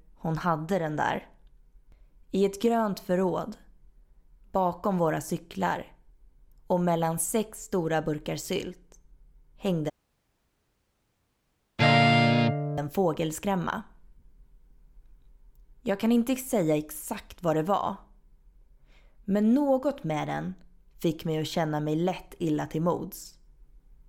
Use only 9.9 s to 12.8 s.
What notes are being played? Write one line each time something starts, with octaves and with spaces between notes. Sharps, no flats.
A#2 D3 D#5 F5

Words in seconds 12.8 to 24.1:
en fågelskrämma. Jag kan inte säga exakt vad det var. Men något med den fick mig att känna mig lätt illa till mods.